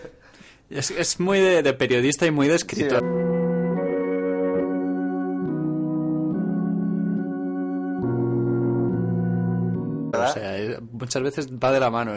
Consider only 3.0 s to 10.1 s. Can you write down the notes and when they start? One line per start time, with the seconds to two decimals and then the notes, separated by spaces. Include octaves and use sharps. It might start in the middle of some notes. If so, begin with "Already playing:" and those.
Already playing: F3 B3 F#4 B4
3.74 F#3 C#4 F#4 A#4 C#5
4.59 F#3 C#4 F#4
5.46 D#3 F#3 B3 D#4
6.31 F3 G#3 C#4 F#4
7.17 F#3 C#4 F#4
8.02 B2 F#3 A#3 C#4 F4
8.89 A#2 F3 B3 F#4
9.74 D#3 A#3 C#4